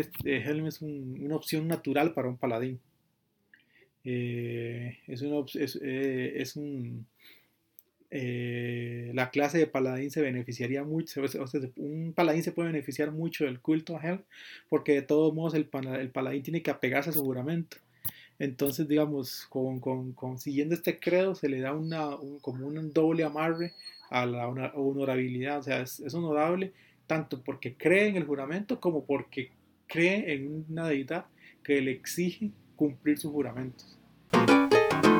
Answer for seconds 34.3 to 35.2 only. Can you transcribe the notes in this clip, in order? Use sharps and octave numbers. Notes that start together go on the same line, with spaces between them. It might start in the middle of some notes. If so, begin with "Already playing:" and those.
A#2 F3 F#3 G#3 A#3 B3
C#4 B4 D5 G5
G#4 A4 D#5
F#2 D#3
E2 F3 A3 D#4